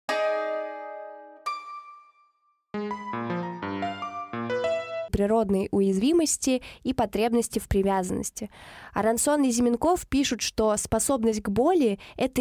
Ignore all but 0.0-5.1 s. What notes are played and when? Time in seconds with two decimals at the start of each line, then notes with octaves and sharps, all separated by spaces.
0.09 D#4 G#4 D5 G#5
1.46 D6
2.74 G#3
2.91 B5
3.13 A#2
3.30 F3
3.43 A#5
3.62 G2
3.82 F5
4.02 D6
4.33 A#2
4.50 B4
4.64 E5